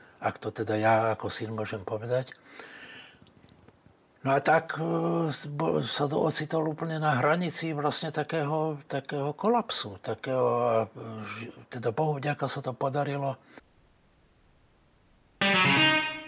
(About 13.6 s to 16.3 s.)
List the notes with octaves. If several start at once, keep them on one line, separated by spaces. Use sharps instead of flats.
G3
F#3
C#3
D#4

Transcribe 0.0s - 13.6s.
ak to teda ja ako syn môžem povedať. No a tak e, sa to ocitol úplne na hranici vlastne takého, takého kolapsu. Takého, teda Bohu vďaka sa to podarilo,